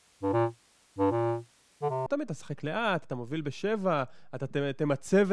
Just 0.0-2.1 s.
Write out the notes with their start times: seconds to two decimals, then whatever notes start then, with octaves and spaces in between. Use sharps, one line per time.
0.23 G2
0.33 A#2
0.99 G2
1.11 A#2
1.82 D3
1.90 C3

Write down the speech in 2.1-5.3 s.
תמיד, אתה שחק לאט, אתה מוביל בשבע, אתה תמצב